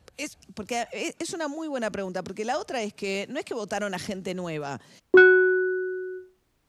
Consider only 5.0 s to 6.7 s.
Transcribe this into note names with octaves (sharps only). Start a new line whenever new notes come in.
F#4 F#6